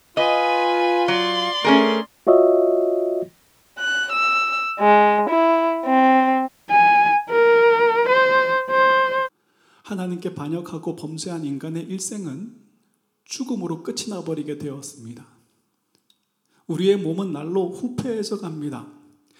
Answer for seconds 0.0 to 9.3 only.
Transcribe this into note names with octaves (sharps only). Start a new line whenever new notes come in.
F4 B4 D#5 G#5
F#3 D5 C6
A3 C#4 G#4 A#4
F4 F#4 C#5 D#5 E5
F#6
E6
G#3
E4
C4
G#5
A#4
C5
C5